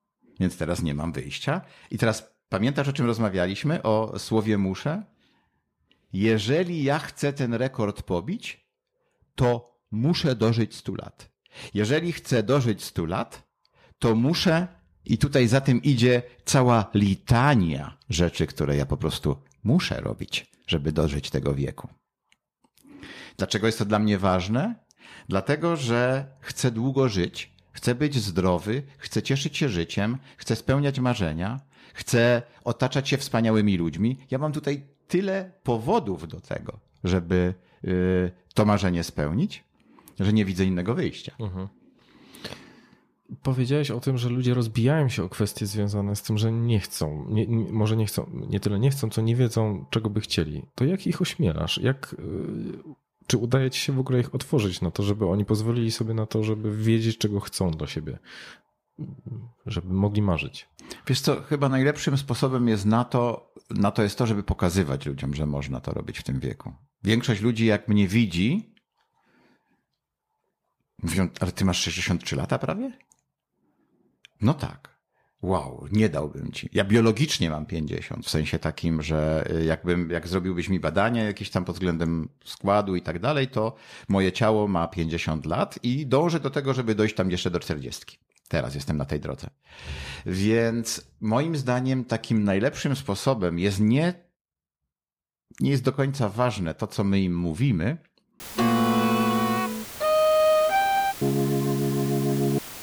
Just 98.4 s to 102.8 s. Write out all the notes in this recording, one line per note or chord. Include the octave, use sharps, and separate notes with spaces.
A#2 A3 F#4 B4
D#5
G5
C#3 G#3 F4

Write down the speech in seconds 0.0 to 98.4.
Więc teraz nie mam wyjścia. I teraz pamiętasz, o czym rozmawialiśmy? O słowie muszę? Jeżeli ja chcę ten rekord pobić, to muszę dożyć 100 lat. Jeżeli chcę dożyć 100 lat, to muszę, i tutaj za tym idzie cała litania rzeczy, które ja po prostu muszę robić, żeby dożyć tego wieku. Dlaczego jest to dla mnie ważne? Dlatego, że chcę długo żyć, chcę być zdrowy, chcę cieszyć się życiem, chcę spełniać marzenia, chcę otaczać się wspaniałymi ludźmi. Ja mam tutaj tyle powodów do tego, żeby y, to marzenie spełnić, że nie widzę innego wyjścia. Powiedziałeś o tym, że ludzie rozbijają się o kwestie związane z tym, że nie chcą, nie, nie, może nie chcą, nie tyle nie chcą, co nie wiedzą, czego by chcieli. To jak ich ośmielasz? Jak, y, czy udaje ci się w ogóle ich otworzyć na to, żeby oni pozwolili sobie na to, żeby wiedzieć, czego chcą dla siebie? Żeby mogli marzyć. Wiesz co, chyba najlepszym sposobem jest na to, na to jest to, żeby pokazywać ludziom, że można to robić w tym wieku. Większość ludzi, jak mnie widzi, mówią, ale ty masz 63 lata prawie? No tak. Wow, nie dałbym ci. Ja biologicznie mam 50, w sensie takim, że y, jakbym, jak zrobiłbyś mi badania jakieś tam pod względem składu i tak dalej, to moje ciało ma 50 lat i dążę do tego, żeby dojść tam jeszcze do 40. Teraz jestem na tej drodze. Więc moim zdaniem takim najlepszym sposobem jest nie, nie jest do końca ważne to, co my im mówimy,